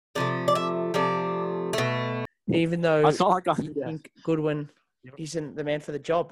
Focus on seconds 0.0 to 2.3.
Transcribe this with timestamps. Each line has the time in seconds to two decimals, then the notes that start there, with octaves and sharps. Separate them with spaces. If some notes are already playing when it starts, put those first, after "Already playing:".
0.15 C3 F3 A3 D5
0.48 D5
0.55 E5
0.94 C3 F3 A3 D5
1.73 B2 A3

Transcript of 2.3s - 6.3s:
even though it's not like I, you yeah. think Goodwin isn't the man for the job.